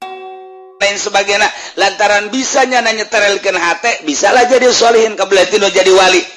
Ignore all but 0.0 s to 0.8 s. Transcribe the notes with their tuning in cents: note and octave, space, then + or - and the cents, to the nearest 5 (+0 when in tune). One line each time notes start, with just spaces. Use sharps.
F#4 +30 C5 -5